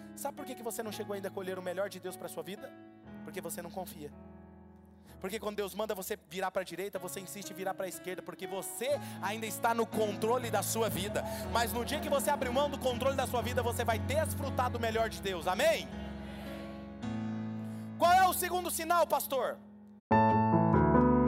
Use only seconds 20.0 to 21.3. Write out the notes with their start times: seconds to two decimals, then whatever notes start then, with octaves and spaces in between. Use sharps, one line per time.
20.11 A2 A5
20.32 A2
20.53 E3
20.73 D2
20.94 B3